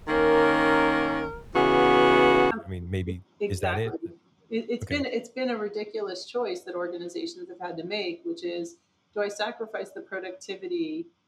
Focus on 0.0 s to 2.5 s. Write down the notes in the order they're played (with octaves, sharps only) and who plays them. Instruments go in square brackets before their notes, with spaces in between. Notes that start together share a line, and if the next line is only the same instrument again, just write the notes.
[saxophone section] D#3 A#3 C#4 A#4
C#3 E3 B3 F#4